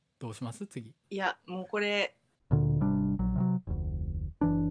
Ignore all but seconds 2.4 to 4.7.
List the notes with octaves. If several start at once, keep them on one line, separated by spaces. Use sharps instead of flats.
D2 A#2 D3
G#1 C3 G3 D4
A#1 F#3
C3 D#3 F#3
F1 D2
F#1 E3 D4